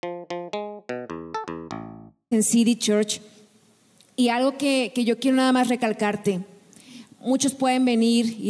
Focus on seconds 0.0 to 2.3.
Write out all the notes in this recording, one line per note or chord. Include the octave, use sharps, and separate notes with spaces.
F3
F3
G#3
B2
E2
A4
E2
A1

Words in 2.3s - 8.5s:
en City Church. Y algo que, que yo quiero nada más recalcarte. Muchos pueden venir y